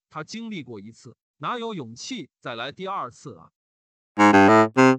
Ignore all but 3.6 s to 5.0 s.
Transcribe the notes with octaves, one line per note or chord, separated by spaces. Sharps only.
G#2
G2
A2
C3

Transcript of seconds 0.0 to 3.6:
他经历过一次，哪有勇气再来第二次啊？